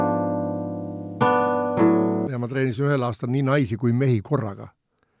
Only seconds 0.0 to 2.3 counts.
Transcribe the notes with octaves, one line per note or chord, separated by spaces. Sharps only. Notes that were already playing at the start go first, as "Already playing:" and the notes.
Already playing: G#2 F3 B3 D4
B3 D4
A2 F#3